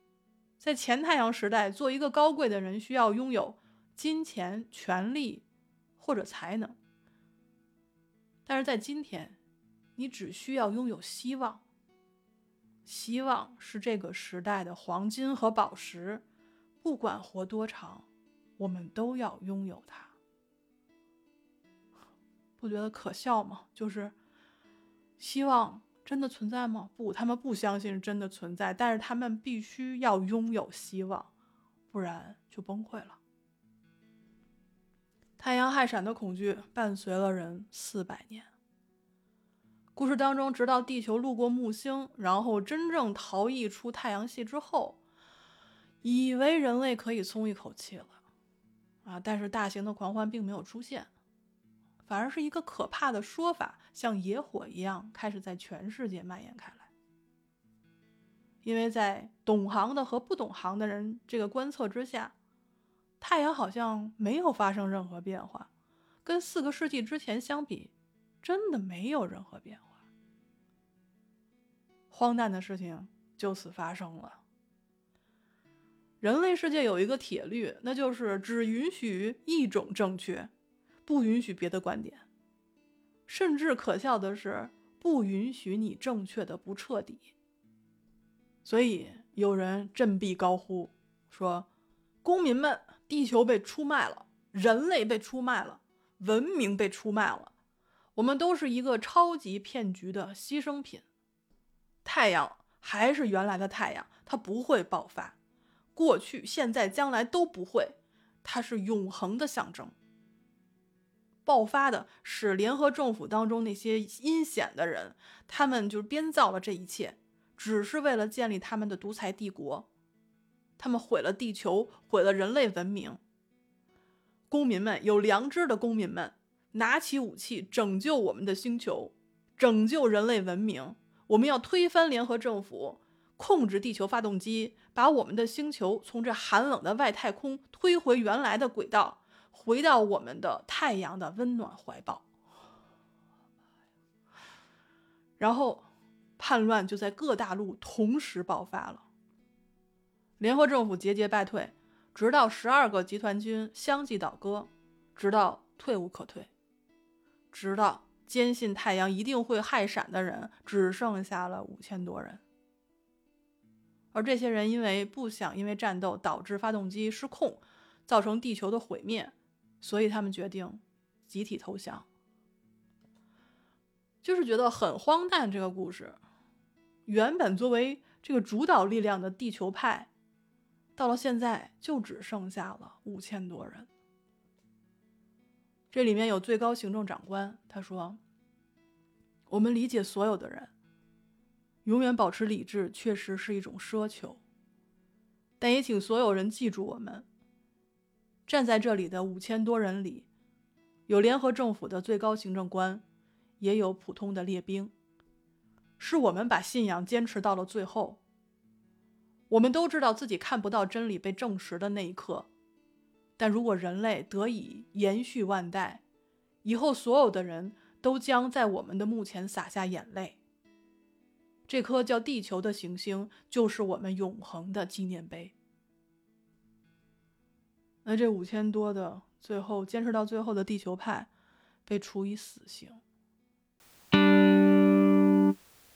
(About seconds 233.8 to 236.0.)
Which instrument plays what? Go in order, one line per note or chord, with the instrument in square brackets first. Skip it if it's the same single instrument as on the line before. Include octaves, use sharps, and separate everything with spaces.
[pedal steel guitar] G3 D4